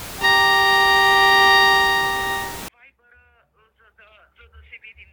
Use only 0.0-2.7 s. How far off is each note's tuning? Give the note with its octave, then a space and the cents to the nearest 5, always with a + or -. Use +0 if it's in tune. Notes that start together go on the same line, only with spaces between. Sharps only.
G4 +0 A#5 +0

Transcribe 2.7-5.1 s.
Вайбъра, за да, за да се видим.